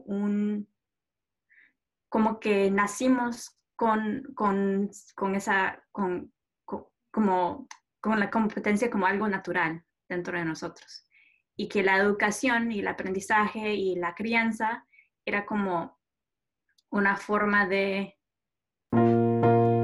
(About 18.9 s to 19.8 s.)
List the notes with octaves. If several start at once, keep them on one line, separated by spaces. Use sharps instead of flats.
A#2 A#3 F4 A#4
A#2 A#3 F4 A#4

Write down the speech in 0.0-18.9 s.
un, como que nacimos con, esa, con, como, con la competencia como algo natural dentro de nosotros. Y que la educación y el aprendizaje y la crianza era como una forma de,